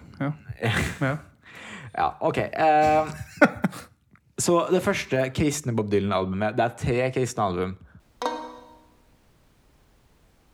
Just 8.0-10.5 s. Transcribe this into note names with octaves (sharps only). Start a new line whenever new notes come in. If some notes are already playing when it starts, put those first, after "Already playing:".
B3 D#4